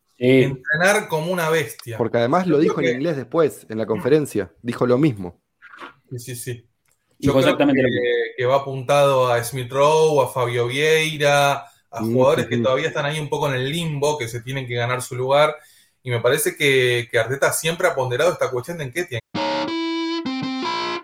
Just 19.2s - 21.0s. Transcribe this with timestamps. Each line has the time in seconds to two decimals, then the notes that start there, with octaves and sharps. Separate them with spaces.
19.36 D#4 C#5
19.68 E4
20.26 C4
20.43 C4
20.63 F4 B5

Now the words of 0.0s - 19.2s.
Entrenar como una bestia. Porque además lo dijo en inglés después, en la conferencia. Dijo lo mismo. Sí, sí, sí. Yo creo que, va apuntado a Smith Rowe, a Fabio Vieira, a jugadores que todavía están ahí un poco en el limbo, que se tienen que ganar su lugar. Y me parece que, Arteta siempre ha ponderado esta cuestión de Enketia.